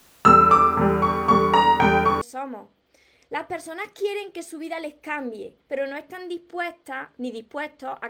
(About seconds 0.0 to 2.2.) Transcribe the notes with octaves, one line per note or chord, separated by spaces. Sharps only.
E2 D3 G3 E6
D6
E2 D3 G3
C#6
E2 D3 G3 C#6
A#5
E2 D3 G3 G5
C#6